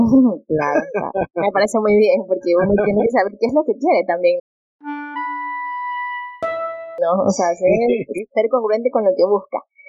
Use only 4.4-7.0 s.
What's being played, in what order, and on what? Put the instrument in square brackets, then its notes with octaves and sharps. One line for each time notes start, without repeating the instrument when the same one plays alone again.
[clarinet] D4
B5
[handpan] E5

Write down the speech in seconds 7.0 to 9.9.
¿no? O sea, ser, ser congruente con lo que busca.